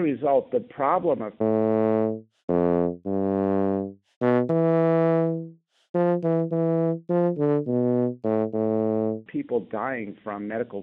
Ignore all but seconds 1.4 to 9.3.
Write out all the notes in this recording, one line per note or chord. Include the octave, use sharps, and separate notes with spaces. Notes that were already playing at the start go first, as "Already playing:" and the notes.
Already playing: A2
F2
G2
B2
E3
F3
E3
E3
F3
D3
B2
A2
A2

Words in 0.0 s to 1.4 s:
a result, the problem of